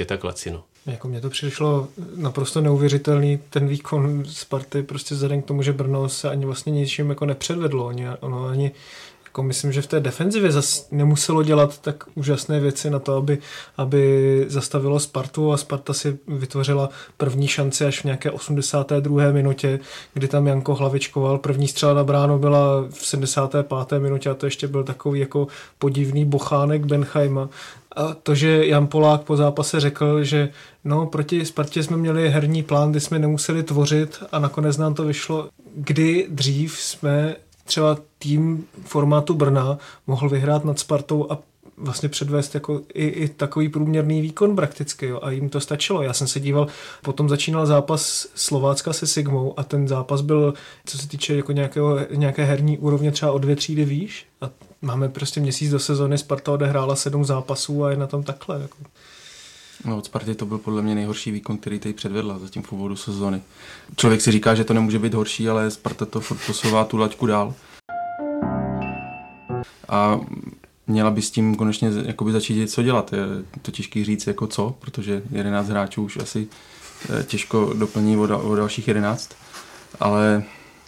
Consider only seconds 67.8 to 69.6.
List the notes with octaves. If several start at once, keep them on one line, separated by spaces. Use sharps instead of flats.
F5
D4
C2
E7
B2